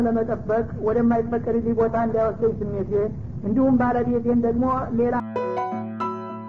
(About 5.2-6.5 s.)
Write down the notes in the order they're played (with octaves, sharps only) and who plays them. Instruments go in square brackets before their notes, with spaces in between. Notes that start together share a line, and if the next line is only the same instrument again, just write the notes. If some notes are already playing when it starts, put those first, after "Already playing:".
Already playing: [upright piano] A2
B4
F#3
F#5 B5
A2
F#3 B5 E6
A2